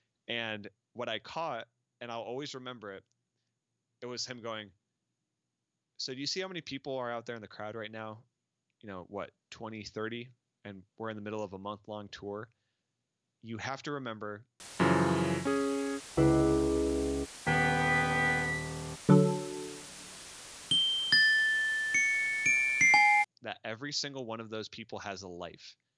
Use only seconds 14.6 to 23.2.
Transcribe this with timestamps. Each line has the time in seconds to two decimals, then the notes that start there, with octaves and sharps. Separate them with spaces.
14.80 F#2 C#3 E3 F3
15.45 C#4 G#4
16.17 C#2 E4 B4 D6 E6 C7
17.47 D#1 D3 B3 G5 B6
19.09 D3 F#3 A4
20.71 G7
21.12 A6
21.94 C#7
22.46 D7
22.81 C7
22.94 G#5